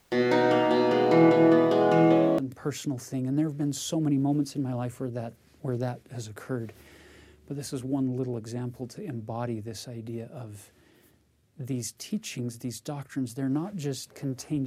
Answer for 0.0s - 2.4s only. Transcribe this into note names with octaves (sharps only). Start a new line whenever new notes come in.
B2
D#4
A#3
B2
G#3
E3
E3
B3
G#3
E3
C#4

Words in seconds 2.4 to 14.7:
and personal thing. And there have been so many moments in my life where that, where that has occurred. But this is one little example to embody this idea of these teachings, these doctrines, they're not just contained